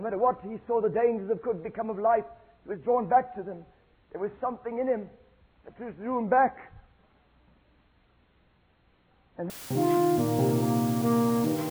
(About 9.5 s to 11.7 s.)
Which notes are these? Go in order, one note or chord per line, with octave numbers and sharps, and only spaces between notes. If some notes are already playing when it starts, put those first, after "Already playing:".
C3
D#3 F4
D#3
A#2 A#3
C3
A#3
A#3
G2 D#3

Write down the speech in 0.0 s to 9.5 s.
matter what he saw the dangers that could become of life, he was drawn back to them. There was something in him that just drew him back. And